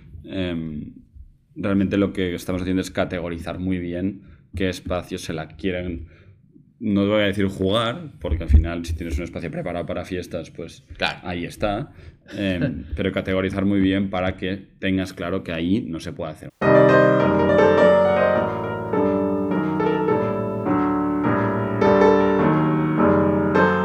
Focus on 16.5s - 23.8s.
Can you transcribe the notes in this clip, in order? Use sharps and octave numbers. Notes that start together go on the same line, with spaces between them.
C2 C3 D#3 G3 D#5
D5
C5 D#5
F#1 F#2 D#3 G3 A#4
A#4
D5
A4 C5
F#1 F#2 F#3 A#4 D5
F#5
C5 D#5
A1 A2 F#3 A#4
A#4
F#2 D3 G3 A4
F#2 D#3 F#3 A#4
A4
A#4
A4
A#1 A2 G3 A4
D2 D3 F#3
A#1 A2 G3 A#4
D2 D3 G3 A4
A4
A#4
D#2 D#3 F#3
F#1 F#2 D#3 G3
F#2 F#3 A4 C5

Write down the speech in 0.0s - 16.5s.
eh, realmente lo que estamos haciendo es categorizar muy bien qué espacios se la quieren, no voy a decir jugar, porque al final si tienes un espacio preparado para fiestas, pues Claro. ahí está, eh, pero categorizar muy bien para que tengas claro que ahí no se puede hacer